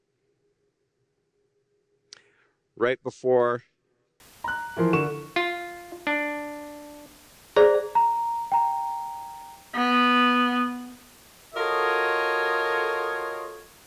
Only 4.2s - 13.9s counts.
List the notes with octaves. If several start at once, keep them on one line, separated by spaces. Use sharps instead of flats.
A#5 F#6
E3 F3 A#4 C6
D3 A#4 C#6 E7
F4
D4
G#4 C5 D5 A#5
A#5
G5 A#5
B3
F4 F#4 A4 A#4 C#5 D#5